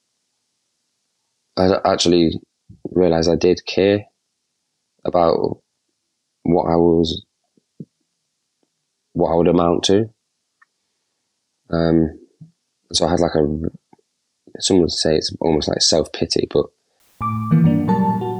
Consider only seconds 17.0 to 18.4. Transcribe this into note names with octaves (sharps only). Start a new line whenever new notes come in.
A2 D6
D#3 E3 A#3
G2 A#3 D4
A#2 F#3 G3 A#4 A5
F#4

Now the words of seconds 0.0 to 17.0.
I actually realised I did care about what I was, what I would amount to. Um, so I had like a, some would say it's almost like self pity, but